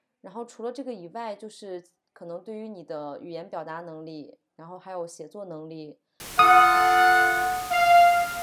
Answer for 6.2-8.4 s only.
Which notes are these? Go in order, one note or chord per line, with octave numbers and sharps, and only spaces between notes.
F4 A4 F#5 D#6
F5